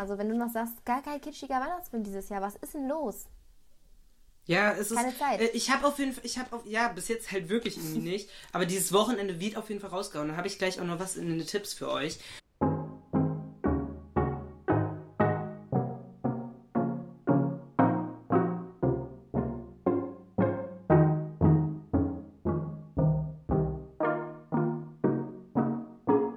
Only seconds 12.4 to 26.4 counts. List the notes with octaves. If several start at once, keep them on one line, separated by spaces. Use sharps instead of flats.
F#2 D#3 G#3 C4
F#2 D#3 G#3 C4
D#2 C#3 G#3 C#4 F#4
D#2 C#3 G#3 C#4 F#4
G#2 D#3 G#3 D#4 F#4
G#2 D#3 G#3 D#4 F#4
C3 F#3 A#3
C3 F#3 A#3
C#3 F3 A#3 C#4 F4
C#3 F3 A#3 C#4 F4
A#2 F3 C4 D#4 F#4
A#2 F3 C4 D#4 F#4
C#2 C3 F#3 A#3 F4
C#2 C3 F#3 A#3 F4
G#2 F#3 C#4 F4 C5
G#2 F#3 C#4 F4 C5
F2 D#3 G#3 D#4 F#4
F2 D#3 G#3 D#4 F#4
F2 D#3 G#3 C#4
F2 D#3 G#3 C#4
C2 C3 D#3
C2 C3 D#3
D#3 A#3 F4
D#3 A#3 F4
C#3 F#3 A#3 D#4 F#4
C#3 F#3 A#3 D#4 F#4
A#2 F#3 A#3 C#4 G#4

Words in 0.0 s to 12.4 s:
Also wenn du noch sagst, gar kein kitschiger Weihnachtsfilm dieses Jahr, was ist denn los? Ja, es Keine ist. Zeit. Äh, ich habe auf jeden Fall, ich habe auf, ja, bis jetzt halt wirklich irgendwie nicht. Aber dieses Wochenende wird auf jeden Fall rausgehauen. Da habe ich gleich auch noch was in den Tipps für euch.